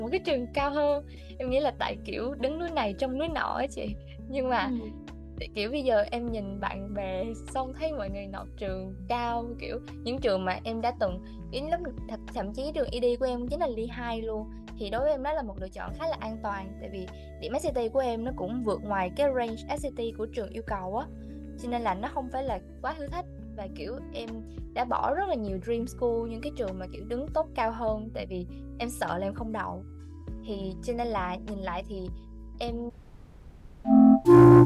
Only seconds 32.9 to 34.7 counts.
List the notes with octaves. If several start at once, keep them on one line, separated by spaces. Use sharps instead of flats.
A3 C4
B2 D4 F4